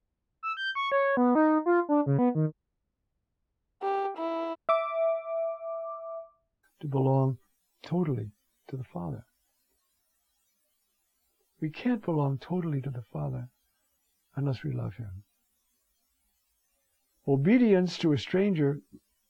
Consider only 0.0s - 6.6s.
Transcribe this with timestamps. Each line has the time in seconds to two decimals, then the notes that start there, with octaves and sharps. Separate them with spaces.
0.43 E6
0.57 G6
0.75 C#6
0.92 C#5
1.17 B3
1.35 D#4
1.66 F4
1.89 D4
2.06 C#3
2.19 B3
2.35 D#3
3.82 G4
4.18 E4
4.69 E5 D6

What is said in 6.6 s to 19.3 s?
to belong totally to the Father. We can't belong totally to the Father unless we love Him. Obedience to a stranger